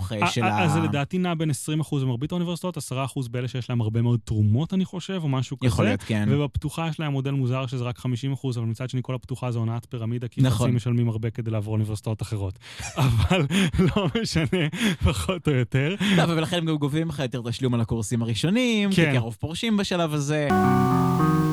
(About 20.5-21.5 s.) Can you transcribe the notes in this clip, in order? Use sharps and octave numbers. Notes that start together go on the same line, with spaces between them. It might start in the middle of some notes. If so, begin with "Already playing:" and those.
Already playing: G2 F#4
C3
F2
D#3